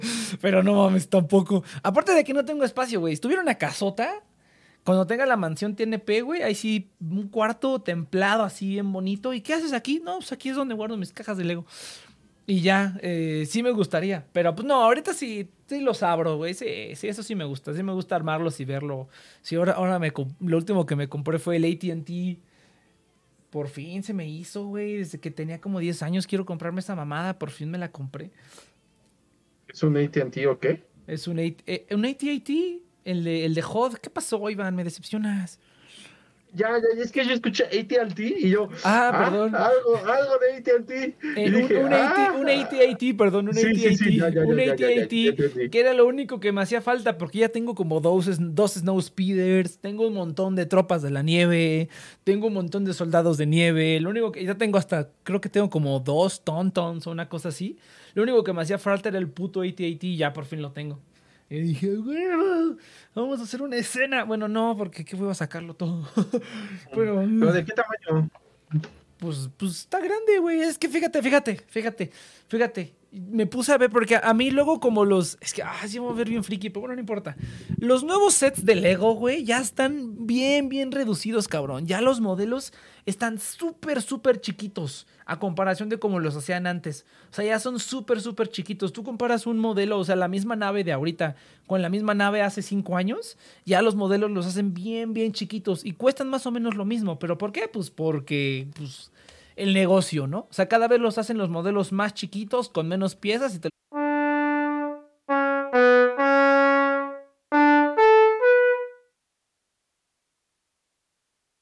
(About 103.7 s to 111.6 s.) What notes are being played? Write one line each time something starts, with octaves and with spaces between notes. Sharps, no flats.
D4
C#4
B3
C#4
D4
A4
B4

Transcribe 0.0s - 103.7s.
pero no mames tampoco. Aparte de que no tengo espacio, güey. Estuviera una casota, cuando tenga la mansión TNP, güey, ahí sí, un cuarto templado así bien bonito. ¿Y qué haces aquí? No, pues aquí es donde guardo mis cajas de Lego. Y ya, eh, sí me gustaría. Pero pues no, ahorita sí, sí los abro, güey. Sí, sí, eso sí me gusta. Sí me gusta armarlos y verlo. Sí, ahora, ahora me, lo último que me compré fue el ATT por fin se me hizo, güey. Desde que tenía como 10 años quiero comprarme esa mamada. Por fin me la compré. ¿Es un ATT o qué? Es un, AT, eh, un ATT. El de, el de HOD. ¿Qué pasó, Iván? Me decepcionas. Ya, ya, es que yo escuché ATT y yo. Ah, ah perdón. algo, algo de ATT. Eh, un, un, ah. un ATT, perdón, un ATT. un ATT, que era lo único que me hacía falta porque ya tengo como dos, dos Snow Speeders, tengo un montón de tropas de la nieve, tengo un montón de soldados de nieve. Lo único que ya tengo hasta, creo que tengo como dos Tontons o una cosa así. Lo único que me hacía falta era el puto ATT y ya por fin lo tengo. Y dije, vamos a hacer una escena. Bueno, no, porque ¿qué voy a sacarlo todo? Pero, de qué tamaño? Pues, pues está grande, güey. Es que fíjate, fíjate, fíjate, fíjate me puse a ver, porque a mí luego como los... Es que, ah, sí, voy a ver bien friki, pero bueno, no importa. Los nuevos sets de Lego, güey, ya están bien, bien reducidos, cabrón. Ya los modelos están súper, súper chiquitos a comparación de como los hacían antes. O sea, ya son súper, súper chiquitos. Tú comparas un modelo, o sea, la misma nave de ahorita con la misma nave hace cinco años, ya los modelos los hacen bien, bien chiquitos y cuestan más o menos lo mismo. ¿Pero por qué? Pues porque, pues el negocio, ¿no? O sea, cada vez los hacen los modelos más chiquitos, con menos piezas y te